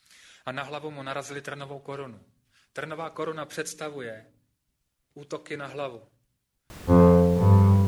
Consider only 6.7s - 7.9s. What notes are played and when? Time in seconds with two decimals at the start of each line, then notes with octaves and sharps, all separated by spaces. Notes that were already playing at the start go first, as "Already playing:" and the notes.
6.89 F2
7.37 G2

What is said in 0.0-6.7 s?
a na hlavu mu narazili trnovou korunu. Trnová koruna představuje útoky na hlavu,